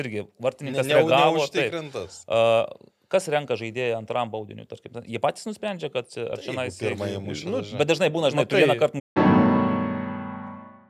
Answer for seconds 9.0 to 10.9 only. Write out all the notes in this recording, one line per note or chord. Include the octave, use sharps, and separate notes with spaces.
G2 B2 D#3 F#3 A3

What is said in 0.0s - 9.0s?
irgi vartininkas ne, reagavo. Taip. Uh, kas renka žaidėją antram baudiniu? Tarkim, jie patys nusprendžia, kad ar čia nais... Pirmąjį mušė. Nu, bet dažnai būna, žinai, tu vieną kartą